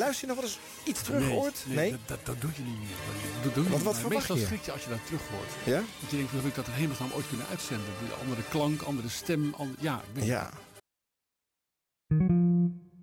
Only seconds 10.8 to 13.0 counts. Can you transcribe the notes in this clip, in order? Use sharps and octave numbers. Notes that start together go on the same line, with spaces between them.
D#3
F#3
F3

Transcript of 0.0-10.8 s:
Luister je nog wel eens iets terug gehoord? Nee, Dat, dat, dat doe je niet meer. Dat doe je Want niet. wat verwacht Meestal je? schrik je als je dat terug hoort. Ja? Want je denkt, heb ik dat in hemelsnaam ooit kunnen uitzenden? Die Andere klank, andere stem. ja, ik ben, Ja.